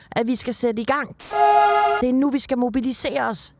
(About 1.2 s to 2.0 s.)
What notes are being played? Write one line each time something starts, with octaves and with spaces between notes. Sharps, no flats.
G#4 F5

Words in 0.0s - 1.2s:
at vi skal sætte i gang.